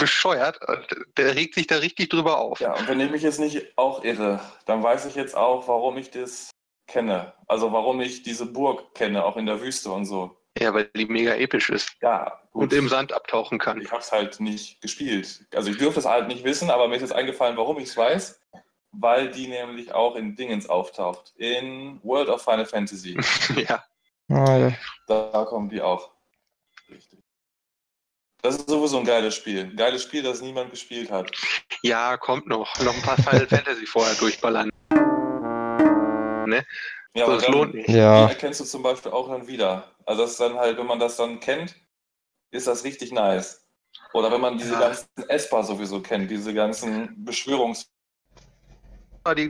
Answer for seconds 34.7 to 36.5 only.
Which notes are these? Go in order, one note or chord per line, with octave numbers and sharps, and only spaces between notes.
D#4
C3 D4
A#2
D#4
A2 D4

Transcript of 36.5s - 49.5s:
ne? Ja, aber das dann, lohnt nicht. die Ja, erkennst du zum Beispiel auch dann wieder. Also das ist dann halt, wenn man das dann kennt, ist das richtig nice. Oder wenn man diese Ja. ganzen Esper sowieso kennt, diese ganzen Beschwörungs... Die